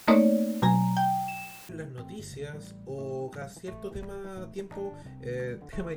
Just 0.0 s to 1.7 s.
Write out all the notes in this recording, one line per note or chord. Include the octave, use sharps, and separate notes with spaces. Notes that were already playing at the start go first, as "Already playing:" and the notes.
A3 A#3 C4 D#4 C#5 D5
B2 F#3 G#5 A#5
G5
E7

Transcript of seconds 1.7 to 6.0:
en las noticias o cada cierto tema, tiempo, tema y